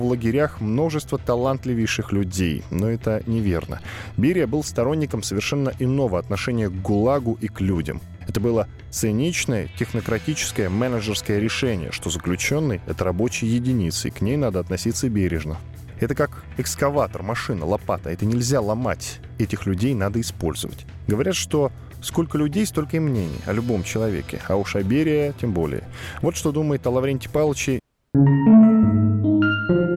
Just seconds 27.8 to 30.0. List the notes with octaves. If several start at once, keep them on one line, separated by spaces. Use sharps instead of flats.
C#3
A#5
A3
E5
G#2
D#4
F6
F3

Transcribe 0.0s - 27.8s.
в лагерях множество талантливейших людей, но это неверно. Берия был сторонником совершенно иного отношения к ГУЛАГу и к людям. Это было циничное, технократическое, менеджерское решение, что заключенный— это рабочая единица, и к ней надо относиться бережно. Это как экскаватор, машина, лопата. Это нельзя ломать. Этих людей надо использовать. Говорят, что Сколько людей, столько и мнений о любом человеке, а уж о Берия тем более. Вот что думает о Лаврентии Павловиче